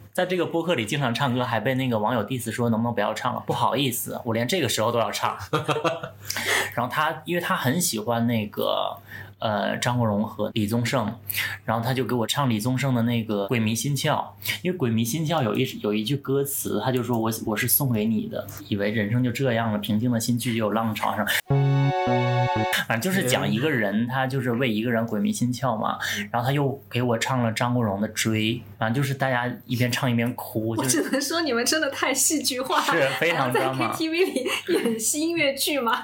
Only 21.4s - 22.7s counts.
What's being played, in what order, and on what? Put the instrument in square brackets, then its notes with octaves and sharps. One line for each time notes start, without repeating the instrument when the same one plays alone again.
[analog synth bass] C#3 [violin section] F#4 C#5 F#5 A5
[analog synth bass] B2
A2